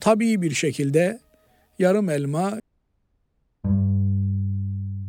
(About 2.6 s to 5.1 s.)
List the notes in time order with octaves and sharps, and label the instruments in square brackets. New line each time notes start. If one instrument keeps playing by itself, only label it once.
[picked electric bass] G2